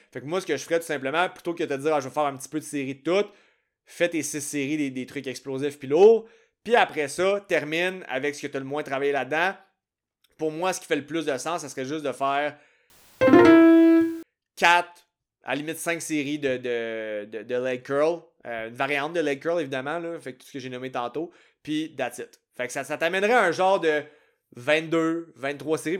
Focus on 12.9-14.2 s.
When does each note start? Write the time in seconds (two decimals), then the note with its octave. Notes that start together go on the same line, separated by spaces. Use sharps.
13.21 C5
13.27 C4
13.33 F4
13.39 A#4
13.45 E4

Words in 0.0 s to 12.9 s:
Fait que moi, ce que je ferais tout simplement, plutôt que de te dire, ah, je vais faire un petit peu de série de toutes, fais tes six séries des, trucs explosifs puis lourds. Puis après ça, termine avec ce que tu as le moins travaillé là-dedans. Pour moi, ce qui fait le plus de sens, ce serait juste de faire